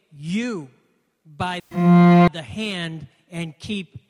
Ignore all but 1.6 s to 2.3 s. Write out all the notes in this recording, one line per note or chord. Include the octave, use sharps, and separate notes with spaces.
F3